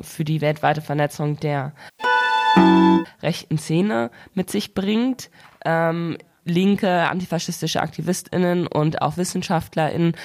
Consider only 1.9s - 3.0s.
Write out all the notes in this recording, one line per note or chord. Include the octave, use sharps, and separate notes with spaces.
B4 A5
F#2 E4